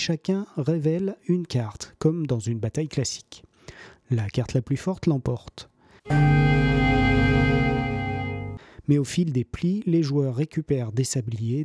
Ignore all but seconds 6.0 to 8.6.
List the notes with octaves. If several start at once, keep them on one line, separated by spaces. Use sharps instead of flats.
G1 C2 D3 A#3 C4 G#4 G5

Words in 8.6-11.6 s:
Mais au fil des plis, les joueurs récupèrent des sabliers,